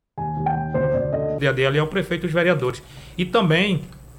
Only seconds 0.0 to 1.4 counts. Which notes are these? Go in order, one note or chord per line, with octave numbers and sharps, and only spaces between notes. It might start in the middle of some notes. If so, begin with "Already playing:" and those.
D#2 G#5
D#2
G5
D#3
D2 C5
D2 D5
D3 D#5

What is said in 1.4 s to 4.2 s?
dia a dia ali é o prefeito e os vereadores. E também